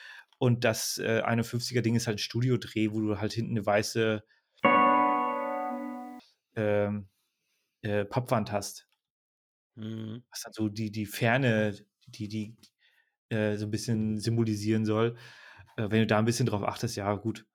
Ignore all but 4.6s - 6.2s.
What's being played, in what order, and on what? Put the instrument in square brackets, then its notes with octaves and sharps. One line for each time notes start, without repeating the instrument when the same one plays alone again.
[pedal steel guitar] B3 D4 C#5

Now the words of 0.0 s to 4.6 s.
Und das äh, 51er Ding ist halt ein Studiodreh, wo du halt hinten eine weiße